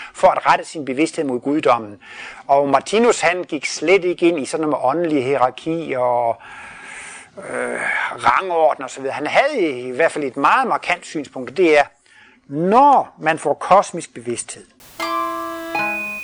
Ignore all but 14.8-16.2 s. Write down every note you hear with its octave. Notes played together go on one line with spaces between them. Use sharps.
E4 C6 D6
G#3 G#5 D#7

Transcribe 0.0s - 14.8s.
for at rette sin bevidsthed mod guddommen. Og Martinus han gik slet ikke ind i sådan noget åndelig hierarki og øh, rangorden osv. Han havde i hvert fald et meget markant synspunkt, og det er, når man får kosmisk bevidsthed,